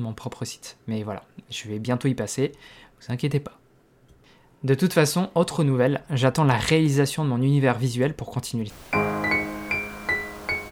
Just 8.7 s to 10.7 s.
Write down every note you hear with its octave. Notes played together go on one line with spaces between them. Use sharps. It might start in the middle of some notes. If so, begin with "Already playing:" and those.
G#1 G#2 G#3 D7
B6
C#7
D7
B6
C#7